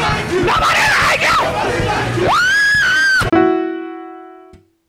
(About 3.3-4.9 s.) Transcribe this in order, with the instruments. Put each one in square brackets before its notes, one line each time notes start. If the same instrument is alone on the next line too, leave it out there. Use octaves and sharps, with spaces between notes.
[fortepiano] E4 F#4